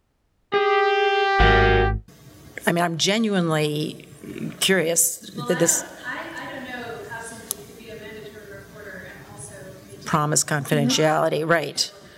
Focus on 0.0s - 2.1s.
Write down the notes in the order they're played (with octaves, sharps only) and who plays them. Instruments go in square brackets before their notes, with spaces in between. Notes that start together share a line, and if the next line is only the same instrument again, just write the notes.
[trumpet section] G4 [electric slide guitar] G#4
[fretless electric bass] G#1 [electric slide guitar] F#4 A#4 F#5